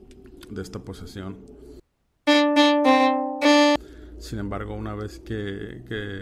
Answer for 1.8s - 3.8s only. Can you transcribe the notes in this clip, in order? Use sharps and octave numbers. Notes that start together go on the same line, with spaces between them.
D4
D4
C4
D4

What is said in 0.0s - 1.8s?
de esta posesión.